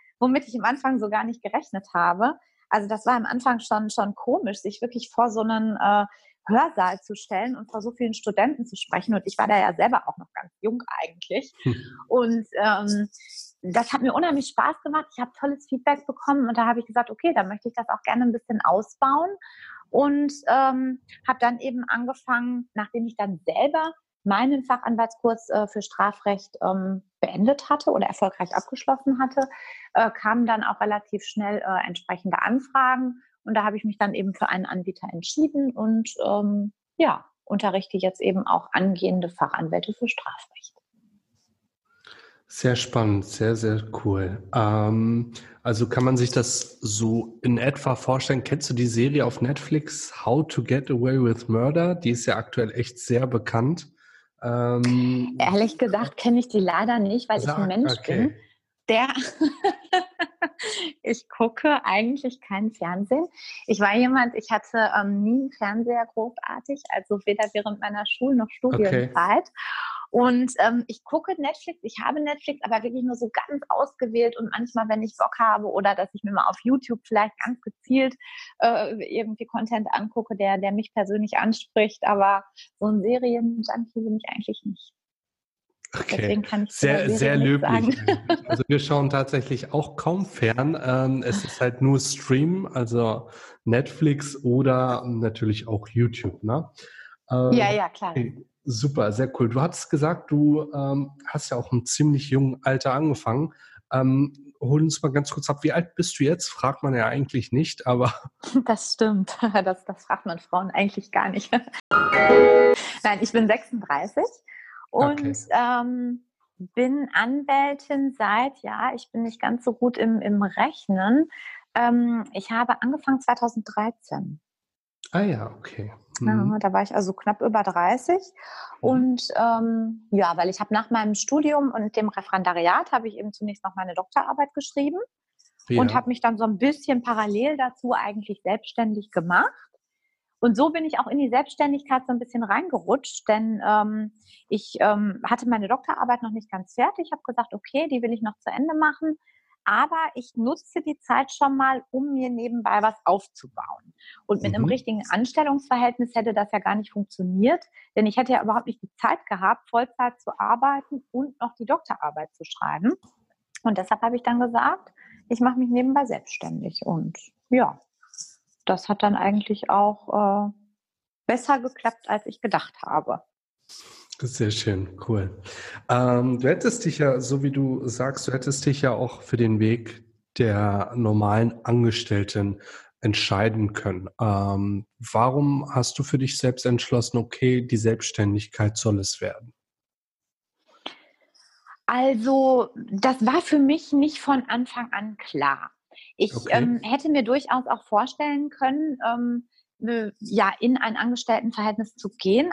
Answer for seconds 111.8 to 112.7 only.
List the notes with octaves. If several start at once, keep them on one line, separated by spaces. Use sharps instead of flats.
D#6 F6
D#5 G5 B6 C#7
B3 G#4